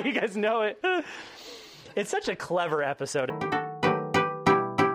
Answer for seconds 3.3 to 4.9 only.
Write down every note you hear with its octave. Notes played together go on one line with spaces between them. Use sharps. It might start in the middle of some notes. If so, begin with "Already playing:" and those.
Already playing: D#3 F#3 A3 E4
G4
F#4 A4
D#3 F#3 A3 G4 B4
G4 B4
B2 G3 E4 G4
E4 G4